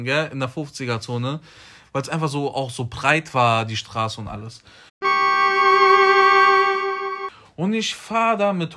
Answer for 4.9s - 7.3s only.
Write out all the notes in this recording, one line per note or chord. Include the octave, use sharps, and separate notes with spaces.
G4 C#6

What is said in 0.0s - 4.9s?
gell? In der 50er-Zone. Weil es einfach so, auch so breit war, die Straße und alles.